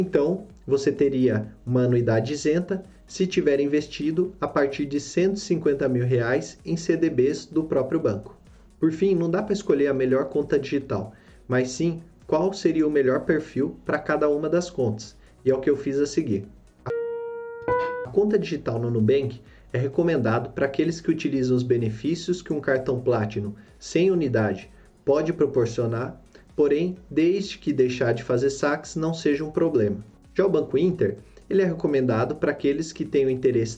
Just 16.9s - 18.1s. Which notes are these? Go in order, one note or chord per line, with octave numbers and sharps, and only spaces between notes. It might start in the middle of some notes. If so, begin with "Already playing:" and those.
Already playing: A#4
B4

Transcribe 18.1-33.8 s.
conta digital no Nubank é recomendado para aqueles que utilizam os benefícios que um cartão Platinum sem unidade pode proporcionar, porém, desde que deixar de fazer saques não seja um problema. Já o Banco Inter, ele é recomendado para aqueles que tenham interesse